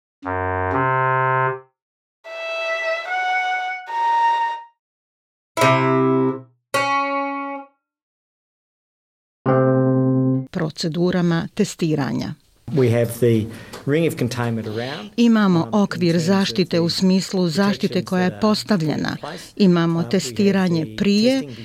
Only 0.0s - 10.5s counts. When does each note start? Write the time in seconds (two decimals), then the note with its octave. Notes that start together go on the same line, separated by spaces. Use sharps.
0.25 F#2
0.73 C3
2.31 E5
3.09 F#5
3.91 A#5
5.57 C3 E4
6.74 C#4
9.46 C3 A3 C4